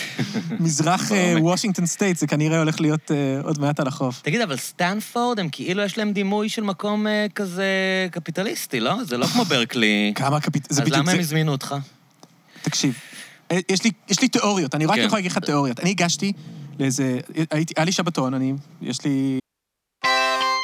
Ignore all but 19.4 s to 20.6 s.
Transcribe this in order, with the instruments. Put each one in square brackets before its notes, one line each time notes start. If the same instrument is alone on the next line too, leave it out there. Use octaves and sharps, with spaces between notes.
[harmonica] C4 G4 C5 [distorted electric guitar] E5
[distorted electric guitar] C6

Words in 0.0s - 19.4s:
במזרח אה, בעומק. Washington State, זה כנראה הולך להיות אה, עוד מעט על החוף. תגיד, אבל סטנפורד, הם כאילו יש להם דימוי של מקום אה, כזה קפיטליסטי, לא? זה לא כמו ברקלי. כמה קפיט... זה אז למה הם זה. הזמינו אותך? תקשיב, אה, יש לי, יש לי תיאוריות, אני רק כן. יכול להגיד לך תיאוריות. אני הגשתי לאיזה, הייתי, היה לי שבתון, אני, יש לי,